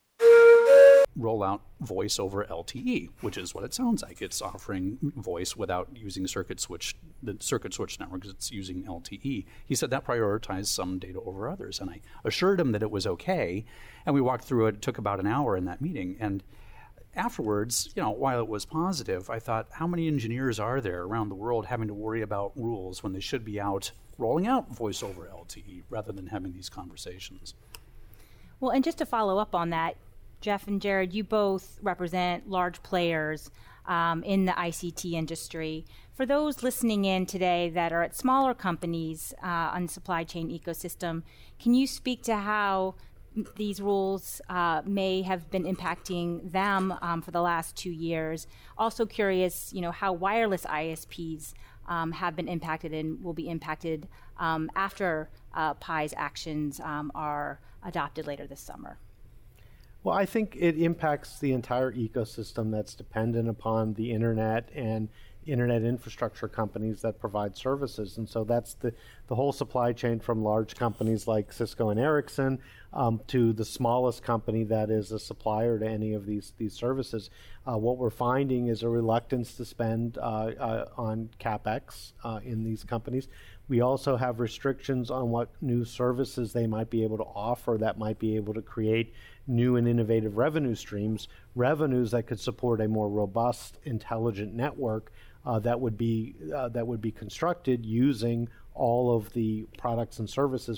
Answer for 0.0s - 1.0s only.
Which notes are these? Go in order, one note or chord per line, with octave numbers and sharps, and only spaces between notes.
A#4
C#5